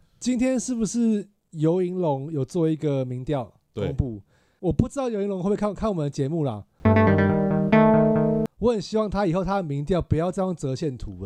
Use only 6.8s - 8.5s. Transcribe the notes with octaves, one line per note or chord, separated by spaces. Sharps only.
G2 A3
A3
D#3 G3
G3
D#3
D#3
D#3 A3
D#3
D#3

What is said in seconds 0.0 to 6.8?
今天是不是游银龙有做一个民调对公布？我不知道游银龙会不会看看我们的节目啦。